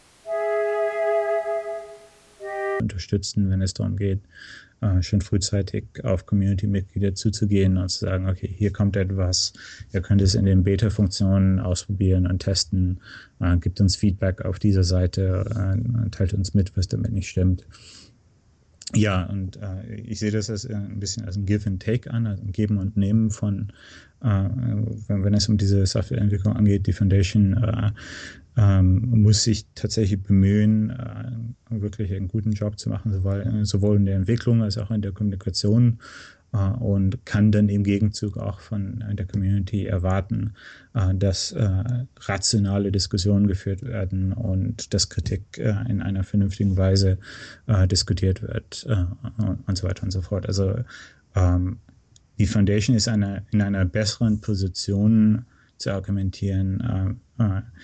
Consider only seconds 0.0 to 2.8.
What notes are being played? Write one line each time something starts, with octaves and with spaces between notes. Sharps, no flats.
G#4 E5
G4 D#5